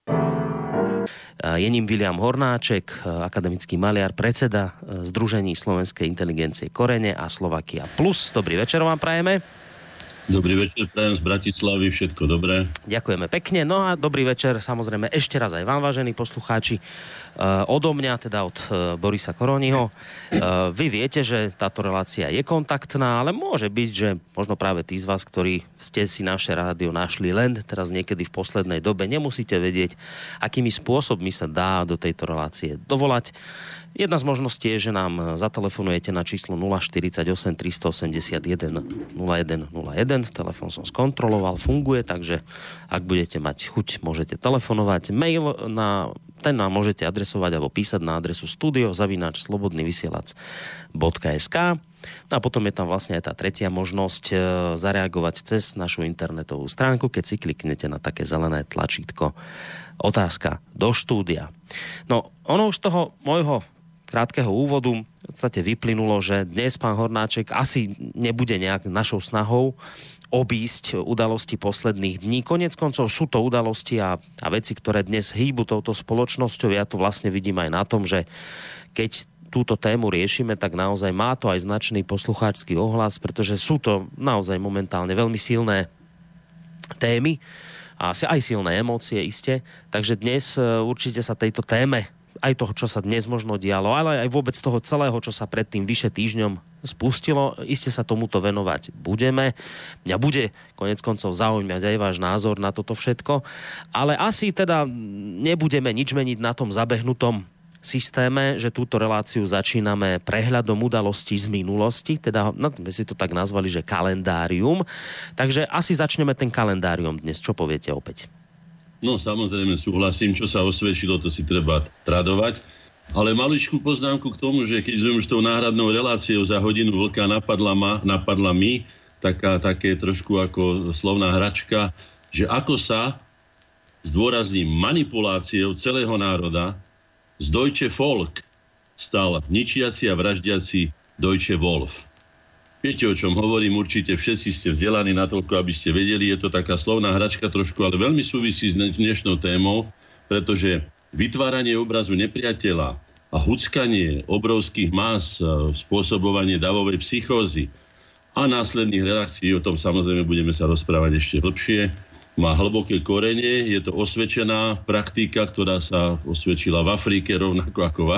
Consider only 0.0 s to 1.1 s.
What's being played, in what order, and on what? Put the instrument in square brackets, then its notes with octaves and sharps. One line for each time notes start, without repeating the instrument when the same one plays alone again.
[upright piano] E1 D2 C3 E3 A3 D5
A2 G3 A#3 D4 F4 A#4
A#4